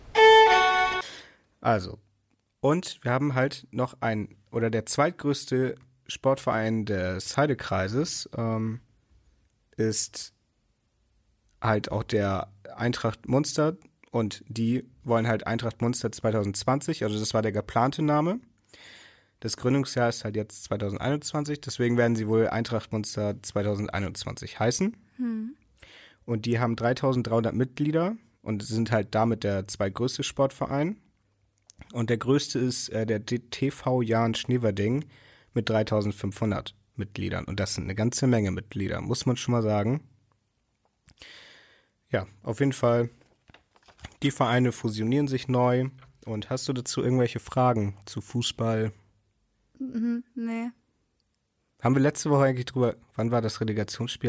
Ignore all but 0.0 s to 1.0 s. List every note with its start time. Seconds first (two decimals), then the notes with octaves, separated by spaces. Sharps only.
0.16 A4
0.47 F#4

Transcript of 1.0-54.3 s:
Also, und wir haben halt noch ein, oder der zweitgrößte Sportverein des Heidekreises ähm, ist halt auch der Eintracht Munster und die wollen halt Eintracht Munster 2020, also das war der geplante Name. Das Gründungsjahr ist halt jetzt 2021, deswegen werden sie wohl Eintracht Munster 2021 heißen. Und die haben 3300 Mitglieder und sind halt damit der zweitgrößte Sportverein. Und der größte ist äh, der TV Jan Schneverding mit 3500 Mitgliedern. Und das sind eine ganze Menge Mitglieder, muss man schon mal sagen. Ja, auf jeden Fall, die Vereine fusionieren sich neu. Und hast du dazu irgendwelche Fragen zu Fußball? Nee. Haben wir letzte Woche eigentlich drüber, wann war das Relegationsspiel?